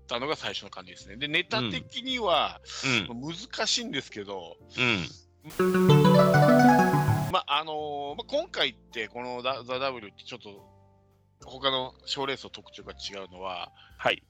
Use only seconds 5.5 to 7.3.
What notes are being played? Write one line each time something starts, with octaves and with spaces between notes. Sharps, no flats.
F#3
F#3
D3 A4
F#3 B4
D5
F#3 E5
D3 F#5
D5
B3 E5
F#5
B3 G#5
F#3 G#5
D3
A2